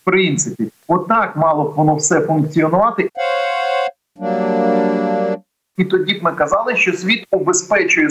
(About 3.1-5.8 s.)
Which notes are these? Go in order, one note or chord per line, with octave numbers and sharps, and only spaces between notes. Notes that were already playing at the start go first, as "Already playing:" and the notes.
C5 C#5 F5 F#5
F#3 G3 A#3 D4